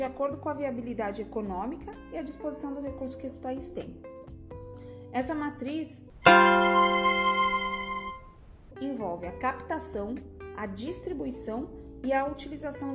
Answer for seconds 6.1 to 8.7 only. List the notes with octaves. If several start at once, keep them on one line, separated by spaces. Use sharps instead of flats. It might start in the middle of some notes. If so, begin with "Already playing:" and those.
G3 F4 C5 F5 C6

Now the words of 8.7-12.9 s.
envolve a captação, a distribuição e a utilização